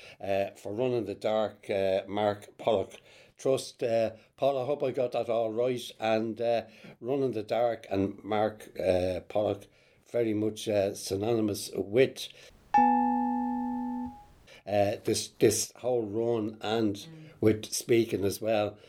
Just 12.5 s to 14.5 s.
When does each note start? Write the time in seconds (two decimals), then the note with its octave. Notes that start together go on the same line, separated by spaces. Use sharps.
12.74 B3 G#5 A5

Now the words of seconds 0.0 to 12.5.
uh, for running the Dark uh, Mark Pollock Trust. Uh, Paula, I hope I got that all right. And uh, running the Dark and Mark uh, Pollock very much uh, synonymous with